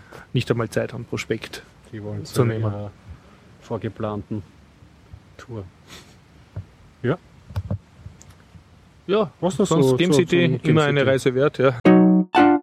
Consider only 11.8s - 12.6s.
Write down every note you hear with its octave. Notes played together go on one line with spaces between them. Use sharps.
F#3 D#4 F#4 C#5
D4 F4 F#5 A5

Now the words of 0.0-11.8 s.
nicht einmal Zeit, einen Prospekt die wollen zu nehmen. Vorgeplanten Tour. Ja. Ja, was das sonst so, Game City so immer eine Reise wert, ja.